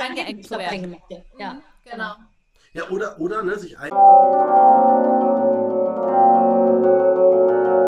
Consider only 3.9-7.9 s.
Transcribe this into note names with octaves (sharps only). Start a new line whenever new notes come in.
C3 G3
F#3
C3
D4
D#3 C4
A#3
C3 A3
A#3
F#3 C4 D4
C3 D4
D#3 D4
F#3
A2
A2
F#3
F#3
A#3
A#2
C4
A#2
F#3
F#3
A2
A2 F#4
F#3
F#3
A#2
A#2 F#4
F#3